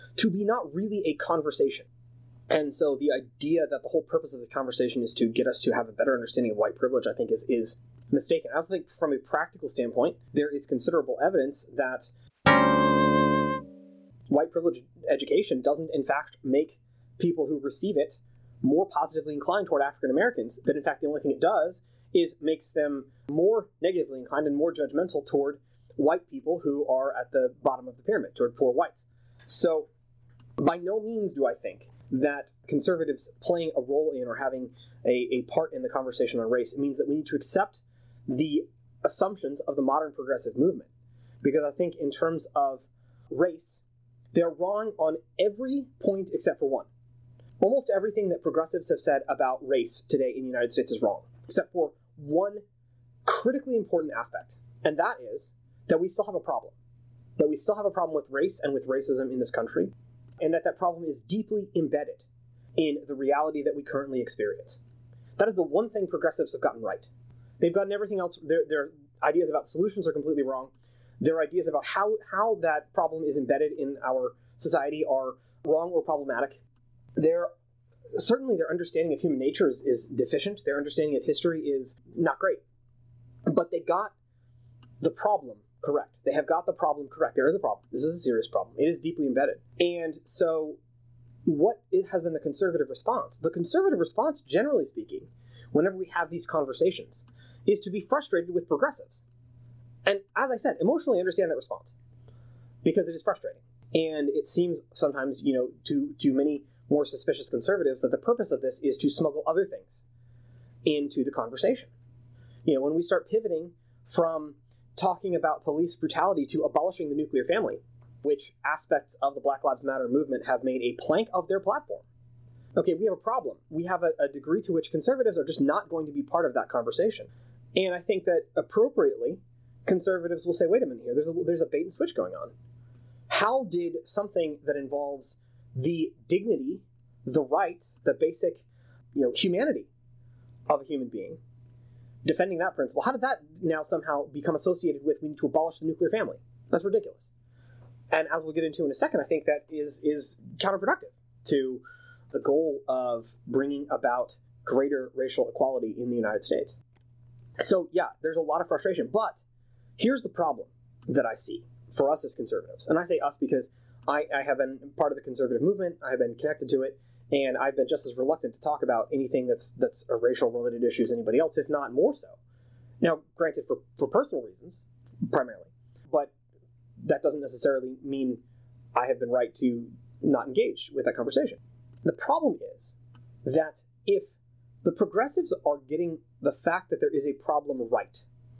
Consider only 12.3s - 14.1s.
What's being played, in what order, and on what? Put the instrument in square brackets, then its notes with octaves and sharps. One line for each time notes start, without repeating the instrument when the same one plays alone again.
[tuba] D2 [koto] G3 C#4 A#4 [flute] C5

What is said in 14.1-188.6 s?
white privilege education doesn't, in fact, make people who receive it more positively inclined toward African Americans. That, in fact, the only thing it does is makes them more negatively inclined and more judgmental toward white people who are at the bottom of the pyramid, toward poor whites. So by no means do I think that conservatives playing a role in or having a, a part in the conversation on race means that we need to accept the assumptions of the modern progressive movement. Because I think, in terms of race, they're wrong on every point except for one. Almost everything that progressives have said about race today in the United States is wrong, except for one critically important aspect, and that is that we still have a problem. That we still have a problem with race and with racism in this country, and that that problem is deeply embedded in the reality that we currently experience. That is the one thing progressives have gotten right. They've gotten everything else. Their, their ideas about solutions are completely wrong. Their ideas about how, how that problem is embedded in our society are wrong or problematic. Their certainly their understanding of human nature is, is deficient. Their understanding of history is not great. But they got the problem correct. They have got the problem correct. There is a problem. This is a serious problem. It is deeply embedded. And so, what has been the conservative response? The conservative response, generally speaking, whenever we have these conversations, is to be frustrated with progressives. And as I said, emotionally understand that response because it is frustrating. And it seems sometimes, you know, to, to many more suspicious conservatives that the purpose of this is to smuggle other things into the conversation. You know, when we start pivoting from talking about police brutality to abolishing the nuclear family, which aspects of the Black Lives Matter movement have made a plank of their platform. Okay, we have a problem. We have a, a degree to which conservatives are just not going to be part of that conversation. And I think that appropriately, conservatives will say, wait a minute here, there's a, there's a bait and switch going on. How did something that involves the dignity, the rights, the basic you know, humanity of a human being defending that principle. How did that now somehow become associated with we need to abolish the nuclear family? That's ridiculous. And as we'll get into in a second, I think that is is counterproductive to the goal of bringing about greater racial equality in the United States. So yeah, there's a lot of frustration, but here's the problem that I see for us as conservatives, and I say us because I, I have been part of the conservative movement. I have been connected to it, and I've been just as reluctant to talk about anything that's that's a racial related issue as anybody else, if not more so. Now, granted, for for personal reasons primarily, but that doesn't necessarily mean I have been right to not engage with that conversation. The problem is that if the progressives are getting the fact that there is a problem right,